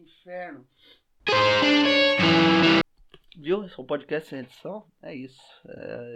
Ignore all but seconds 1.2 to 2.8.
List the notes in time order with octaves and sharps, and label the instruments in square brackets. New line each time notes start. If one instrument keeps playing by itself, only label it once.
[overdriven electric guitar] G#4 C5
D4
C#5
F#2 E3
E3 G3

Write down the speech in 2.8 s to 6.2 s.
Viu? O podcast sem edição? É isso. É,